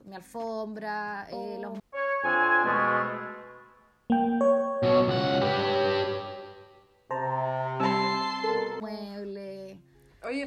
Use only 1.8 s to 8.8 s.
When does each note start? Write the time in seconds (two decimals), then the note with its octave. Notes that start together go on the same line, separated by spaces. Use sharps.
1.94 C#5
2.24 F2 C4 D4 G#5
2.65 B2 G#3 A3
4.10 A#3 G5
4.41 C#5
4.83 B2 F#3
5.08 C#2 F#5
5.42 G4 B4
7.11 C3 C5 A5 A#5
7.80 G3 C4 A5 C6 E6
8.43 B2 A4 A#4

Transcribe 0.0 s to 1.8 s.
Mi alfombra, eh, los Oh.